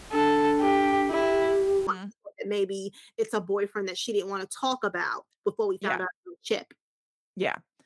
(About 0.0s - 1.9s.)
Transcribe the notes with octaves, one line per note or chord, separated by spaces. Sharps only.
D4 A4
G4
E4 G4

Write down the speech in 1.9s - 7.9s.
mm-hmm. maybe it's a boyfriend that she didn't want to talk about before we found yeah. out chip yeah